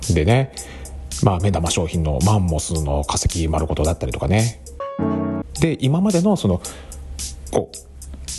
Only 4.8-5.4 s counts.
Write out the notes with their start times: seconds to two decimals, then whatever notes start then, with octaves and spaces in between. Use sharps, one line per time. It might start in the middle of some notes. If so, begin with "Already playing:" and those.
Already playing: C#5
4.99 F#2 D#3 A3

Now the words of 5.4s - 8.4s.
で、今までのその、こう、